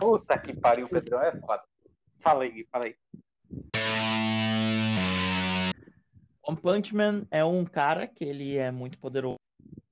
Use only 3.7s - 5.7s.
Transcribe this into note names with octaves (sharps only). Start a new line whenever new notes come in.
A2
F#2